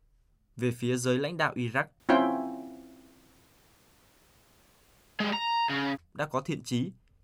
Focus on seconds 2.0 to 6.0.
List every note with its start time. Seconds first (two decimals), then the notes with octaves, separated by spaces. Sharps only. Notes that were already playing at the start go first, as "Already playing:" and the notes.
2.09 C4 C#4 E4 F4 G5
5.20 G3 G#3
5.33 A#5
5.70 C#3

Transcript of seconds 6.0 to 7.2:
đã có thiện trí,